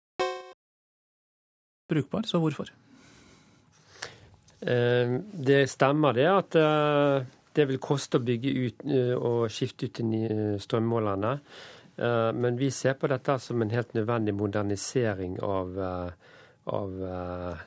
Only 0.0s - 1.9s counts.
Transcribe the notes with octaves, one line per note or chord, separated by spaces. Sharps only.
F#4 C5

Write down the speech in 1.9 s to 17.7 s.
brukbar, så hvorfor? Eh, det stemmer det at det vil koste å bygge ut eh, og skifte ut de strømmålerne. Eh, men vi ser på dette som en helt nødvendig modernisering av, eh, av,